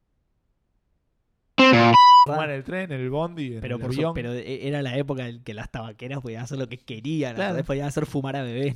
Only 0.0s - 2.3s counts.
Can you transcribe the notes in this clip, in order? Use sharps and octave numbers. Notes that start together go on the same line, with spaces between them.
C4
A#2
B5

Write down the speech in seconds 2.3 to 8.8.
fumar en el tren, en el bondi, en pero, el por su- avión. pero eh, era la época en que las tabaqueras podían hacer lo que querían. Claro. Podían hacer fumar a bebés.